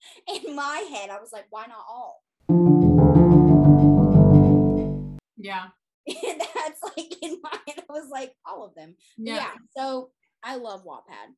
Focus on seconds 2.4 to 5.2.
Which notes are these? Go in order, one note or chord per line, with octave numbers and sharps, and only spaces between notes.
F3
D3
E1
D2
F3
D3
G1
D3
G1
G2
G1
D3
G1